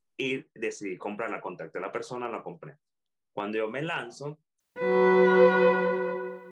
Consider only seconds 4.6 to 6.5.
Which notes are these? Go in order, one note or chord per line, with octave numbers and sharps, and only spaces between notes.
F#3 B4